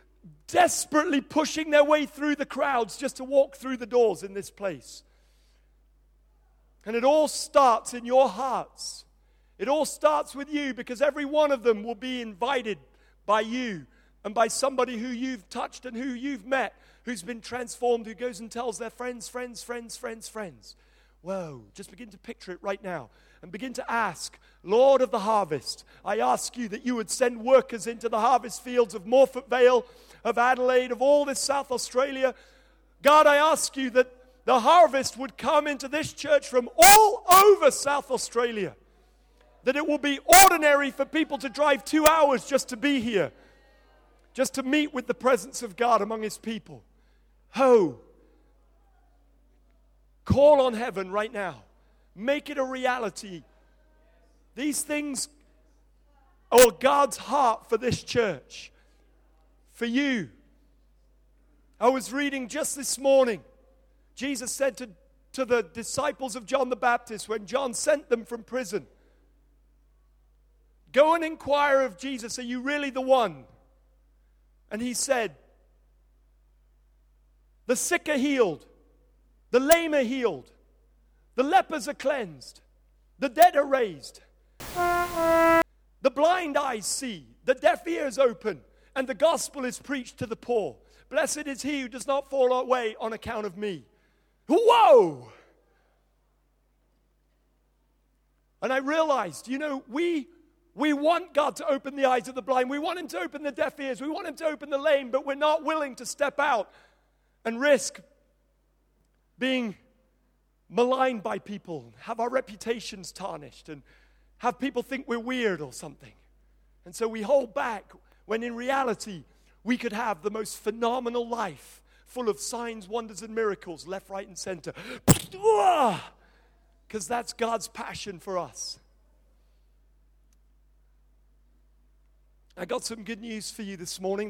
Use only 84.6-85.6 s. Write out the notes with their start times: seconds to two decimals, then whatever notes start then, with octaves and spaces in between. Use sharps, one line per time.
84.76 F4
85.16 E4